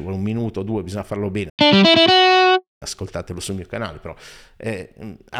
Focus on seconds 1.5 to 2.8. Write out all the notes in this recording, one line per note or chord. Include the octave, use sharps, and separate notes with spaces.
D4
G3
E4
E4
F#4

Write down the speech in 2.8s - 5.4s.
ascoltatelo sul mio canale, però eh, ha